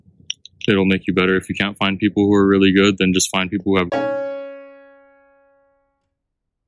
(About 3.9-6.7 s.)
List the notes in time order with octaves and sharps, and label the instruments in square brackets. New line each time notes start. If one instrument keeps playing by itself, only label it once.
[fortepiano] C#4 C#5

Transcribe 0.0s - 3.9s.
it'll make you better. If you can't find people who are really good, then just find people who have